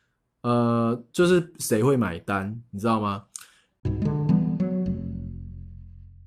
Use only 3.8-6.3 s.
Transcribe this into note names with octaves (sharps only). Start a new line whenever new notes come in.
C2 G#2 B2
D3 G#3
E3 G3 B3
F#3
F1